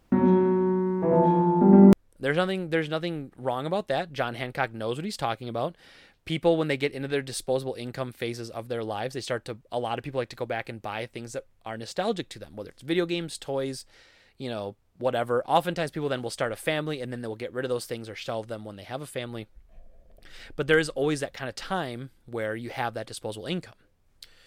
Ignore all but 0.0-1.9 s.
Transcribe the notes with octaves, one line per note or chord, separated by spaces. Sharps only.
F#3
E3
F3
G3
G3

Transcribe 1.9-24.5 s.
There's nothing there's nothing wrong about that. John Hancock knows what he's talking about. People when they get into their disposable income phases of their lives, they start to a lot of people like to go back and buy things that are nostalgic to them, whether it's video games, toys, you know, whatever. Oftentimes people then will start a family and then they will get rid of those things or shelve them when they have a family. But there is always that kind of time where you have that disposable income.